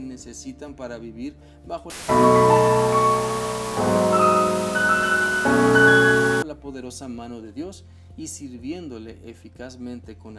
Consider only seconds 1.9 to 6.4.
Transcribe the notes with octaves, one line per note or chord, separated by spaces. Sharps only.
B1 B2 A3 D#4 B5
C#6
B5
A5
C#6
G#2 F#3 B3 D#4
E6
D#6
F#6
E6
F#6
B1 B2 A3 C#4
F#6
G#6